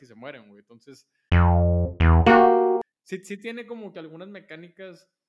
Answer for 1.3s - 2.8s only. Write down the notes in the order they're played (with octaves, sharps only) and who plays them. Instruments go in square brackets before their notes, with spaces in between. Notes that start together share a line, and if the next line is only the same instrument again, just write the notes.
[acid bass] F2
E2
[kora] A#3 G4 [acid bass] F#4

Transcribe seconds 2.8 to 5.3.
sí, sí tiene como que algunas mecánicas